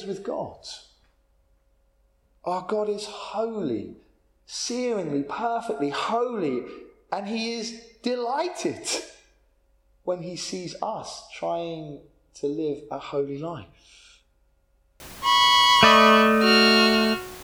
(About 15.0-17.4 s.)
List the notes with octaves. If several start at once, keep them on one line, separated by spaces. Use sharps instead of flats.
B5 C#6
A3 D5 D#5
F#4 F6